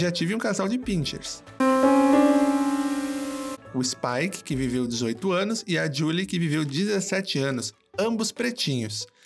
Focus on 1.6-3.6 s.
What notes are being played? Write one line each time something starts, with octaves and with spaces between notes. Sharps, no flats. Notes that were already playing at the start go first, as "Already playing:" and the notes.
Already playing: C4
C#4
D4